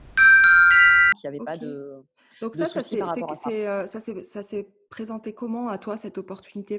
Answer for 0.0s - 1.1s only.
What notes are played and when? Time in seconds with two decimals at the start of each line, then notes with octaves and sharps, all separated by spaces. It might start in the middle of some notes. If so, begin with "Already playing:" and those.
0.17 E6 G6 D7
0.44 F6
0.71 B6 F7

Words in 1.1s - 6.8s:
qu'il n'y avait pas de. Donc de ça, ça s'est euh, présenté comment à toi cette opportunité?